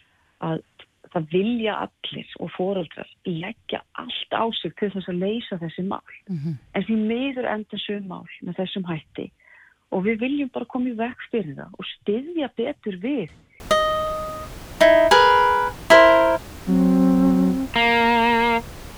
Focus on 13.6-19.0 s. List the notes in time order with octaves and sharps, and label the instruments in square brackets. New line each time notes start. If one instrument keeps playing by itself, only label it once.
[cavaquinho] D#5
D#4 E4
G#4 A#4 B4
E4 A#4 C5
[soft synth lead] F#3 [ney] C4
[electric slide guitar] A#3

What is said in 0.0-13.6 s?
að það vilja allir og fóröldrar leggja allt á sig til þess að leysa þessi mál. Mm -hmm. en því meður enda sögum mál með þessum hætti. Og við viljum bara koma í vekk fyrir það og styðja betur við